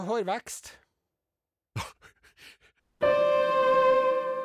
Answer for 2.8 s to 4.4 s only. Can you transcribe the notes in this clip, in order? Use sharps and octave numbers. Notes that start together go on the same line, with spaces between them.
C5 D5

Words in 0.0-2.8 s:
hårvekst.